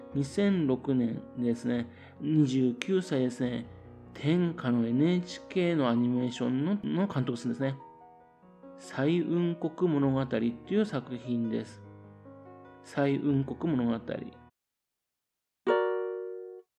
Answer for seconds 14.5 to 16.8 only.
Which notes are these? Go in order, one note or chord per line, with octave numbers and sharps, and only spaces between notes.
F#4 A#4 D5